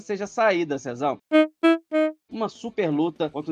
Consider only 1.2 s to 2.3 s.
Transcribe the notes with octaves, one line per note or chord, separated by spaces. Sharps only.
D#4
E4
D#4